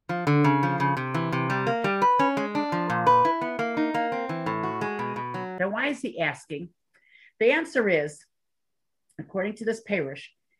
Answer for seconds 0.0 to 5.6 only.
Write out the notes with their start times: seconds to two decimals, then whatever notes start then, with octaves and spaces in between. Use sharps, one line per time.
0.09 F3
0.27 D3
0.44 C#3
0.63 F3
0.80 C#3
0.97 C3
1.14 E3
1.32 C3
1.50 G3
1.67 A#3
1.84 G3
2.02 B4
2.19 C#4
2.37 G#3
2.55 D4
2.72 F3
2.90 A#2
3.07 B4
3.25 E4
3.41 B3
3.59 A#3
3.77 D#4
3.94 A#3
4.12 C4
4.29 E3
4.46 A2
4.63 F#4
4.81 G#3
4.99 B2
5.16 B2
5.34 F#3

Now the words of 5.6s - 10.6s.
Now, why is he asking? The answer is according to this pirush,